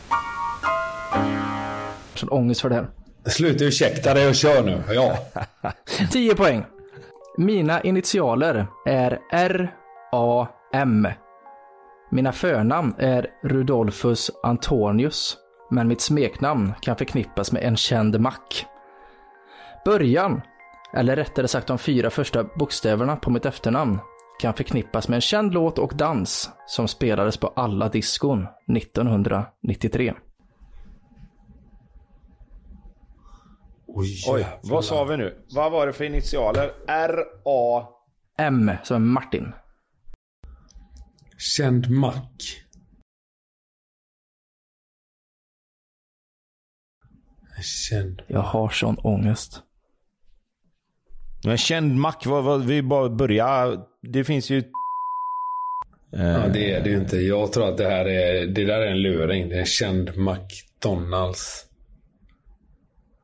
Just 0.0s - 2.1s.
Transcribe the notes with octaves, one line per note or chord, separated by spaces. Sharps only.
A#5 C#6 D6 F6
E5 C6 D#6 F6
G#2 C#4 G5 D6